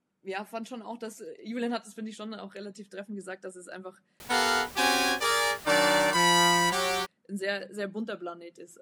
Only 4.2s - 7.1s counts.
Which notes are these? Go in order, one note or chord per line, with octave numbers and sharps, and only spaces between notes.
B3 G4 A4 A#4 F5 F#5
C4 C#4 F#4 G4 G#5
G#4 A#4 D5
D#3 F#3 D4 D5
F3 B5
F#3 G4